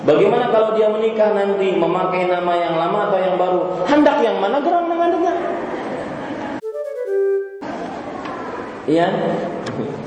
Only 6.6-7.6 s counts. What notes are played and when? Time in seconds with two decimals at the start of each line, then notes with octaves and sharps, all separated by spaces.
6.63 A4
6.73 D5
6.84 C#5
6.95 B4
7.06 G4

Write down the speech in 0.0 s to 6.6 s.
Bagaimana kalau dia menikah nanti memakai nama yang lama atau yang baru? Hendak yang mana dengan dengar?